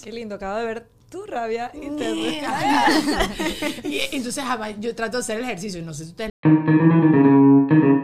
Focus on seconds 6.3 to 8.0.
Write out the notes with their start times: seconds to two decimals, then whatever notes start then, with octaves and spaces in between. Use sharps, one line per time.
6.45 D#3
6.68 D#3
6.80 E3
6.91 E3
7.02 D#3
7.14 C#3
7.25 C#3
7.71 D#3
7.82 C#3